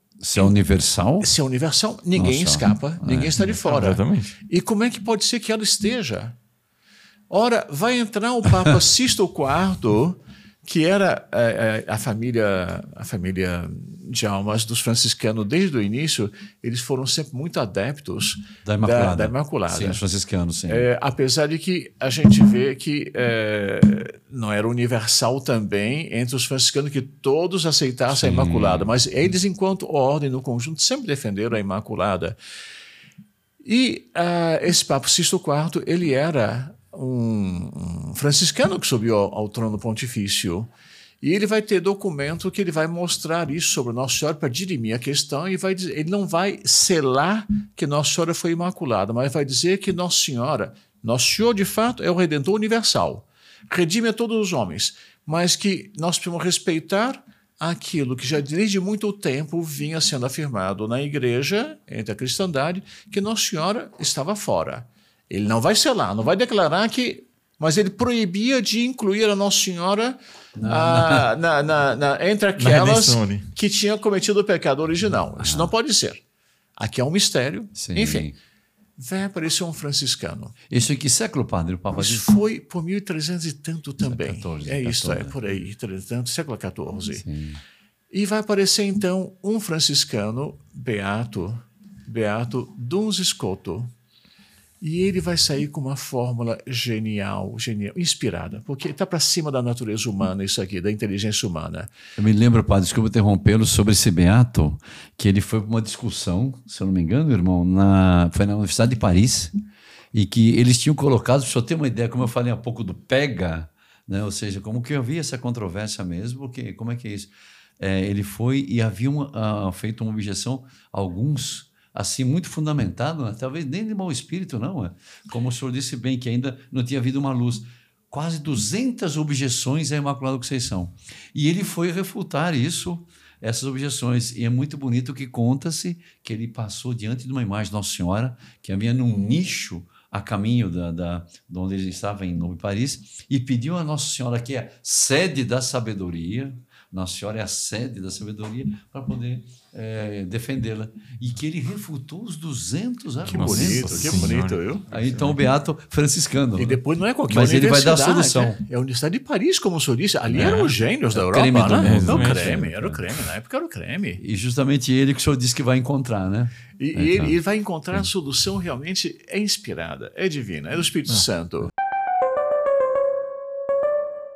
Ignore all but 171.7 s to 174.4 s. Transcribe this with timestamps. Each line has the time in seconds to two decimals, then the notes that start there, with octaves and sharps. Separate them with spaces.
171.78 G5
171.92 G5
172.07 F#5
172.22 C5
172.37 D5
172.51 D5
172.66 C#5
172.80 C5
172.95 C#5
173.69 C#5
173.83 D5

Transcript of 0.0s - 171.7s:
se é universal? Se é universal, ninguém Nossa. escapa, ninguém é, está de fora. Exatamente. E como é que pode ser que ela esteja? Ora, vai entrar o Papa Sisto IV, que era é, é, a família a família de almas dos franciscanos desde o início eles foram sempre muito adeptos da Imaculada, da, da Imaculada. Sim, os franciscanos, sim. É, apesar de que a gente vê que é, não era universal também entre os franciscanos que todos aceitassem sim. a Imaculada, mas eles enquanto ordem no conjunto sempre defenderam a Imaculada. E uh, esse Papa Sisto IV ele era um, franciscano que subiu ao, ao, trono pontifício. E ele vai ter documento que ele vai mostrar isso sobre Nossa Senhora para dirimir a questão e vai dizer, ele não vai selar que Nossa Senhora foi imaculada, mas vai dizer que Nossa Senhora, Nosso Senhor de fato é o Redentor universal, redime a todos os homens, mas que nós precisamos respeitar aquilo que já desde muito tempo vinha sendo afirmado na igreja, entre a cristandade, que Nossa Senhora estava fora. Ele não vai selar, não vai declarar que. Mas ele proibia de incluir a Nossa Senhora ah, na, na, na, entre aquelas que tinham cometido o pecado original. Isso não pode ser. Aqui é um mistério. Sim. Enfim, vai aparecer um franciscano. Isso em que século, padre? O Papa isso foi por 1300 e tanto também. 14, é isso, é por aí, tanto, século XIV. E vai aparecer então um franciscano, Beato, Beato Duns Escoto e ele vai sair com uma fórmula genial, genial, inspirada, porque está para cima da natureza humana isso aqui, da inteligência humana. Eu me lembro, padre, desculpa interrompê-lo, sobre esse Beato, que ele foi para uma discussão, se eu não me engano, irmão, na, foi na Universidade de Paris, e que eles tinham colocado, para o senhor ter uma ideia, como eu falei há pouco, do PEGA, né? ou seja, como que havia essa controvérsia mesmo, porque, como é que é isso? É, ele foi e havia uh, feito uma objeção alguns assim muito fundamentado, né? talvez nem de mau espírito, não. É? Como o senhor disse bem, que ainda não tinha havido uma luz. Quase 200 objeções à Imaculada Conceição. E ele foi refutar isso, essas objeções. E é muito bonito que conta-se que ele passou diante de uma imagem de Nossa Senhora, que havia num nicho a caminho da, da, de onde ele estava em Novo Paris, e pediu a Nossa Senhora, que é sede da sabedoria, nossa Senhora é a sede da sabedoria para poder é, defendê-la. E que ele refutou os 200 argumentos. Que bonito, que bonito, viu? Aí então o Beato franciscano. E depois não é qualquer Mas ele vai dar a solução. Né? É a Universidade de Paris, como o senhor disse. Ali é. eram os gênios da Europa, creme né? Não, o creme, era o creme. Na época era o creme. E justamente ele que o senhor disse que vai encontrar, né? E, ele, ele, vai encontrar a solução realmente é inspirada, é divina, é do Espírito ah, Santo.